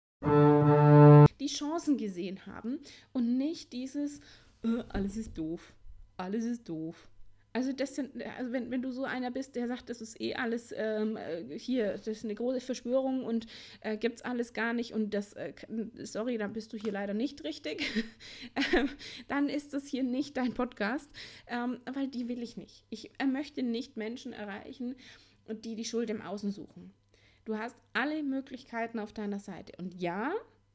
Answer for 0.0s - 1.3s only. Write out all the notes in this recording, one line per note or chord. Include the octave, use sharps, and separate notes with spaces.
D3
D3